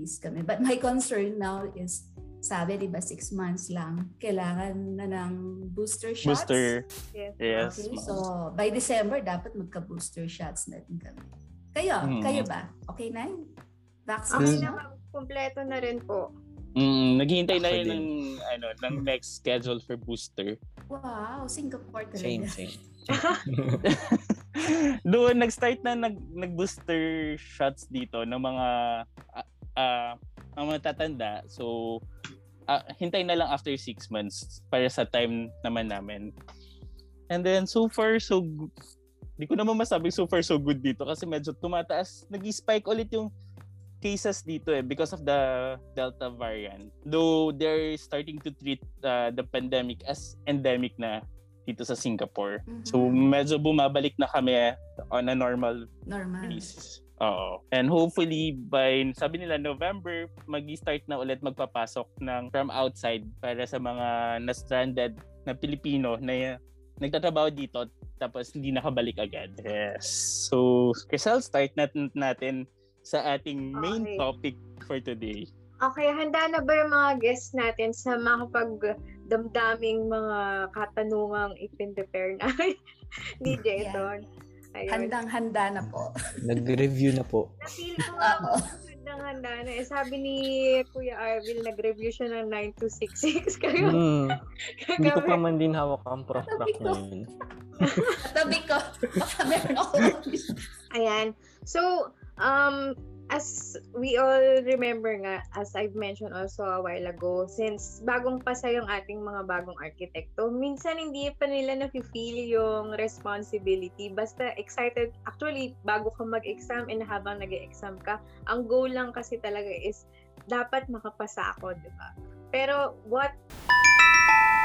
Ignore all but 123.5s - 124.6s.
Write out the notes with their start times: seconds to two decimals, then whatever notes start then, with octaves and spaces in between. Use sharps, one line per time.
123.69 B5 A6
123.84 A6 D7
123.99 E6 B6 E7
124.14 B6
124.29 A5 B6